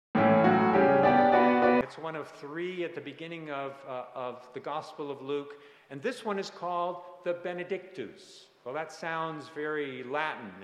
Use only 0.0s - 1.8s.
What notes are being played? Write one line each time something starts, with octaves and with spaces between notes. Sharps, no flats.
A2 E3 A3 C#4 E4
A2 F#3 C#4 F#4
C#3 G3 C#4 G4
B3 D4 G4 D5
B3 F#4 B4 D5
B3 F#4 B4 D5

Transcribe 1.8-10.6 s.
It's one of three at the beginning of, uh, of the Gospel of Luke. And this one is called the Benedictus. Well, that sounds very Latin.